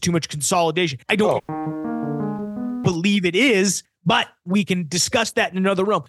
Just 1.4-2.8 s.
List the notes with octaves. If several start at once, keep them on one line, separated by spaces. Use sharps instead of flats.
D#3
D#3
A#3
D3
G#3
G#3
B3